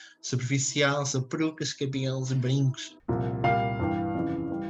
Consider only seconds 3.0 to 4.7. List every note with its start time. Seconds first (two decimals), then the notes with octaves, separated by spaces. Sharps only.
3.08 C2 A#2 F3
3.43 C2 A#2 G3 F5
3.80 G2 E3 G3
4.15 F2 C#3 E3
4.50 E3 G3